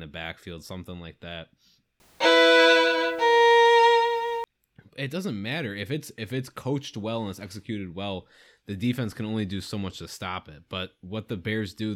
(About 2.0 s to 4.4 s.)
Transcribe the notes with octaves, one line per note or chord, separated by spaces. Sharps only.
E4 B4
A#4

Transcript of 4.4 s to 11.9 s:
it doesn't matter if it's if it's coached well and it's executed well the defense can only do so much to stop it but what the bears do